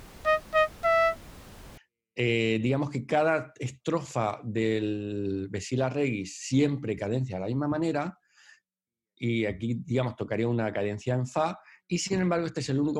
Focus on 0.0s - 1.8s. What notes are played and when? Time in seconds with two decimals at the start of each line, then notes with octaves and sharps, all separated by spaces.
0.26 D#5
0.54 D#5
0.84 E5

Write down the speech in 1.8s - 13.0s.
eh, digamos que cada estrofa del Vesila Regis siempre cadencia de la misma manera, y aquí, digamos, tocaría una cadencia en Fa, y sin embargo este es el único